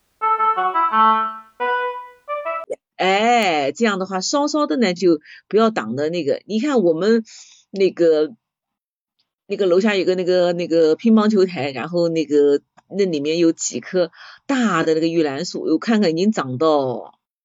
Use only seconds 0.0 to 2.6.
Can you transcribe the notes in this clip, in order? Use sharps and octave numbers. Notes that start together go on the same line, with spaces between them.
A4
A4
F#4
E4
A3
B4
D5
E5